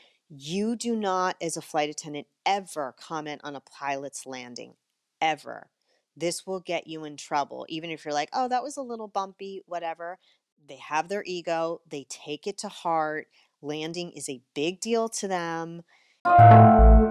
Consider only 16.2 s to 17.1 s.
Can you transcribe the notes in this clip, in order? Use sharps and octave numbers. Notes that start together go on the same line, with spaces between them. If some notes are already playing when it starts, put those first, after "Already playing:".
F4 D5 D#5
A2 E5 F#5 G5
A3
A1